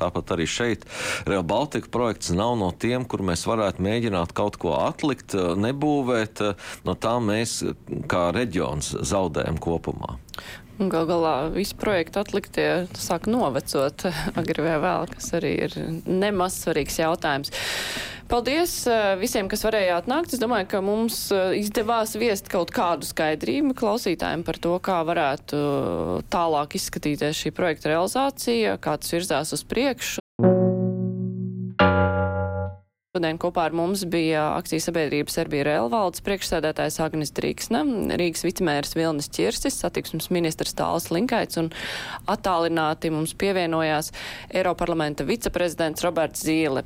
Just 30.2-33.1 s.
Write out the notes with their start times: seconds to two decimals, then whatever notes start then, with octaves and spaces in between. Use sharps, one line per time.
30.39 A#2 F#3
31.79 F#2 B4 D5 G#5 F6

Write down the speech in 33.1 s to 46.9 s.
Šodien kopā ar mums bija akcijas sabiedrības Serbija Rēlvaldes priekšsēdētājs Agnes Drīksne, Rīgas vicemērs Vilnis Čirstis, satiksmes ministrs Tāls Linkaits un attālināti mums pievienojās Eiroparlamenta viceprezidents Roberts Zīle.